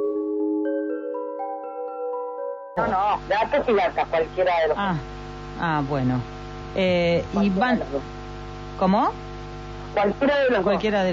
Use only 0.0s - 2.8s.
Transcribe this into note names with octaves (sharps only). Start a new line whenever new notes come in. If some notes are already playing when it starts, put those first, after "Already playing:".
Already playing: D#4 G#4 C#5
D#4
D#4
C#5
B4
B5
G5
B4
B4
B5
C#5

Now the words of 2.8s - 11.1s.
No, no, gatos y gatas, cualquiera de los Ah, ah bueno. Eh, y van... de los dos. ¿Cómo? Cualquiera de los Cualquiera dos. de